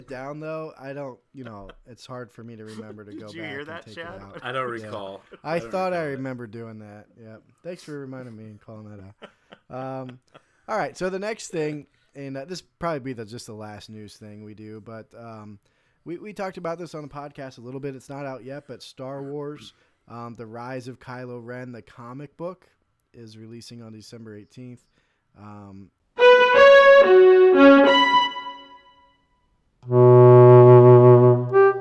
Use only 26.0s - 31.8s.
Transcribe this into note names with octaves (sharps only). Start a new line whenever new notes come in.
B4
C#5
F#4
C#4
B5
B2
G4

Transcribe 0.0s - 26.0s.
it down, though, I don't. You know, it's hard for me to remember to go Did you back hear that, Chad? I don't recall. I, don't thought I recall it. remember doing that. Yep. Thanks for reminding me and calling that out. Um, all right. So the next thing, and uh, this probably be the just the last news thing we do, but um, we we talked about this on the podcast a little bit. It's not out yet, but Star Wars: um, The Rise of Kylo Ren, the comic book, is releasing on December eighteenth. Um,